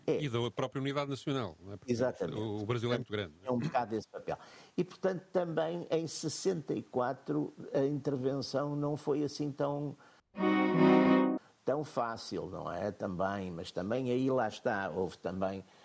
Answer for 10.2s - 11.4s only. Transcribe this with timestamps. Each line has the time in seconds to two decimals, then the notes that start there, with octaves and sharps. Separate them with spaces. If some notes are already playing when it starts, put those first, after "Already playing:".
10.38 G3 C4 D#4 F#4
10.74 E3 G3 C4 D#4 F#4